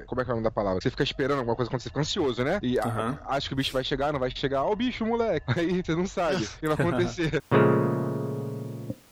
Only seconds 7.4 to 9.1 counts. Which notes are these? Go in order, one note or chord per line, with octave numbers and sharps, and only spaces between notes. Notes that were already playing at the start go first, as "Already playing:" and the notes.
A#2 C#3 F3 G#3 A3